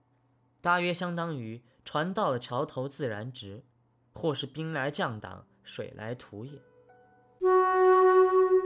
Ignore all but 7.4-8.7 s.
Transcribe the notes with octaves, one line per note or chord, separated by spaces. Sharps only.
F#4